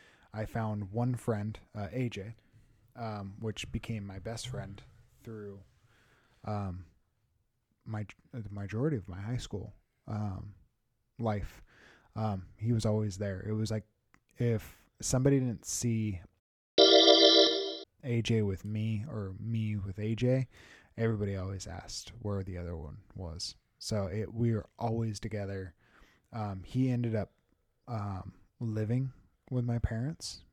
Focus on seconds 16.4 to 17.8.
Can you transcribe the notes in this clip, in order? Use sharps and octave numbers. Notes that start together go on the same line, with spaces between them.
E4 G4 A#4 D5 E5 F5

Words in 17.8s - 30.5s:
AJ with me or me with AJ, everybody always asked where the other one was. So it we were always together. Um, he ended up um, living with my parents